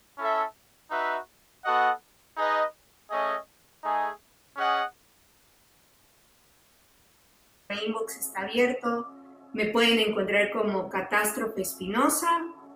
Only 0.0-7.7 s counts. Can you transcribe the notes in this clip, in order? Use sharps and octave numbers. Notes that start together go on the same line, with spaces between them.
C#4 E4 A4 E5
D#4 F#4 B4 E5
B3 F#4 A4 D#5 F#5
D#4 G#4 B4 D#5
A3 C#4 G#4 D#5
A3 D#4 G#4
C#4 G#4 D#5 F#5